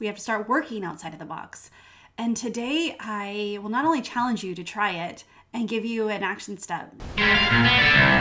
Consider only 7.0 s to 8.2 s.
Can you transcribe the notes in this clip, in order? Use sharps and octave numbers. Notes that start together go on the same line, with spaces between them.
G3 G#3
F5
A#2
B3
A4 D5
C2